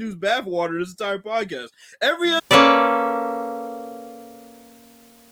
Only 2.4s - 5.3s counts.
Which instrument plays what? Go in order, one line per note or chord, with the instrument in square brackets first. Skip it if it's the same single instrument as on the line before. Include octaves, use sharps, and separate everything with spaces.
[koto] A#3 C#4 A4 B4 D5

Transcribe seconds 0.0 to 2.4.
dude's bathwater this entire podcast. Every mm.